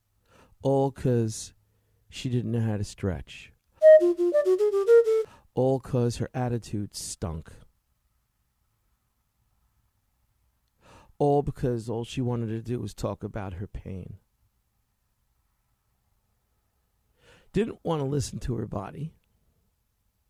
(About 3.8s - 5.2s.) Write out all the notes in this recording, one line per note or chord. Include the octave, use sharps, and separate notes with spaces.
D#5
F4
F4
D5
F#4
G#4
G4
A#4
A4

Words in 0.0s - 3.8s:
All because she didn't know how to stretch.